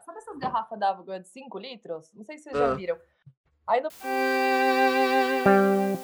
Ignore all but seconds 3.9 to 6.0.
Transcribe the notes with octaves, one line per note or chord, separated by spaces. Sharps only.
C4 G4
G3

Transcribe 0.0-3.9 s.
Sabe essas garrafas d'água de 5 litros? Não sei se vocês já viram. Aí no